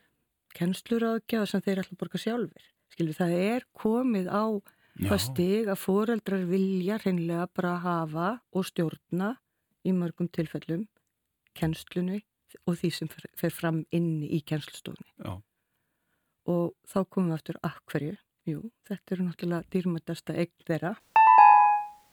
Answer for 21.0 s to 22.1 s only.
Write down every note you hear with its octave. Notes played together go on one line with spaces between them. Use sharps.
A5
B5
G#5